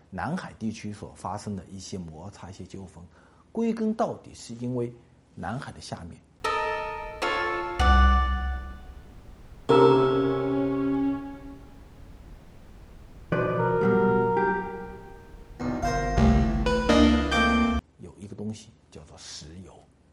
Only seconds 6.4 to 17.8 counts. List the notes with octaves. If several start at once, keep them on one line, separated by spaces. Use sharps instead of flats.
A4 A#4 D#5
F4 A4 C#5
C2 D5 F#5
C3 C#4 A4 A#4 E6
B2 F3 B4 D5
A#4
B2 F#3 G3
G4
B1 E2
G1 A#4 C5 F5
C2 A2 E3
B4
C#2 E3 A#3 D4 D#5
A3 A#3 C4 D6 G6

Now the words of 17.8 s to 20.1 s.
有一个东西叫做石油。